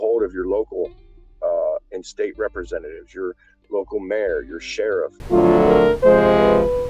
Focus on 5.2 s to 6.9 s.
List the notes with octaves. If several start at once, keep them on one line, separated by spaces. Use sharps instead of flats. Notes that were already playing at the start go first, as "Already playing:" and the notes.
F2 D3 F#3 A3 F4
A#4
C3 F3 G#3 C5
B4